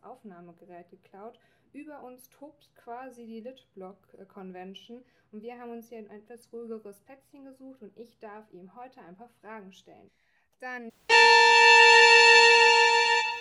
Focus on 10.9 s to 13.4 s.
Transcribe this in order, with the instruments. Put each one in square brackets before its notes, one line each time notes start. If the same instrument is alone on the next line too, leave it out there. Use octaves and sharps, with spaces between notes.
[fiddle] A#4 A5